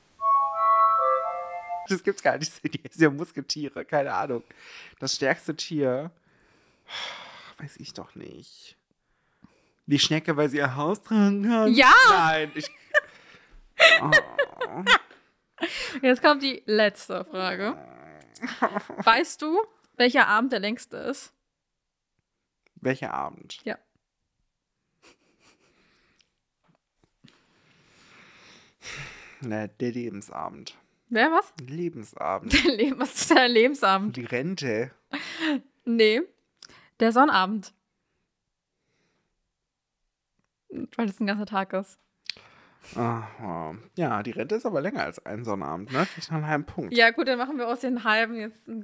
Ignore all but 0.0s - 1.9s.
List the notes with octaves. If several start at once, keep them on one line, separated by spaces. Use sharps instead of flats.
E5 C#6
G#5
E5 G5 C#6 E6
C5 C#5 E5 D6
F5 A5